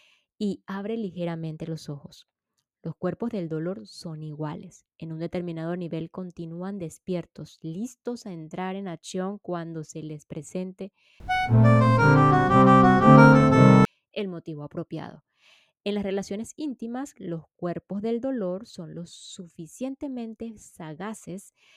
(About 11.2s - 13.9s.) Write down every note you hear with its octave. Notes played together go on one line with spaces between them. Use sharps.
F#5
A#2 A3 C4
D5
C5
D3 G3 C4 A#4
G4
F#4
C3 G3 C4 G4
G4
F#4
D3 A3 C4 G4
A#4
A4
C3 D#3 G3 A4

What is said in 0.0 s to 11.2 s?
y abre ligeramente los ojos. Los cuerpos del dolor son iguales. En un determinado nivel continúan despiertos, listos a entrar en acción cuando se les presente